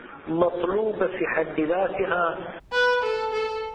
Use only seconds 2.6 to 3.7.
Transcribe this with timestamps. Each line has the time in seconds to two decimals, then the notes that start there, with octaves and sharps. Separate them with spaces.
2.72 B4
3.03 A4
3.32 A4